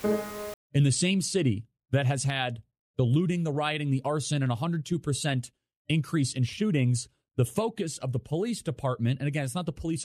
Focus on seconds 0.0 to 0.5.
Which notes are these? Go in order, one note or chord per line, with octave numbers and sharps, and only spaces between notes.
G#3